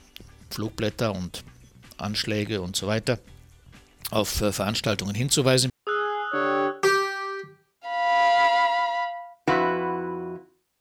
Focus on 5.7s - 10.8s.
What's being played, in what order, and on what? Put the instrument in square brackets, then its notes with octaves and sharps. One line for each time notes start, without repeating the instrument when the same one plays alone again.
[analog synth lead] G#4 [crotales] D#6 E6 F#6
[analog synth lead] D3 [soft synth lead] G4 [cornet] C#5
[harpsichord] G4
[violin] F5 B5
[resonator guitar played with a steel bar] F2 E4 F#4 B4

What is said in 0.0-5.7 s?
Flugblätter und Anschläge und so weiter auf äh, Veranstaltungen hinzuweisen.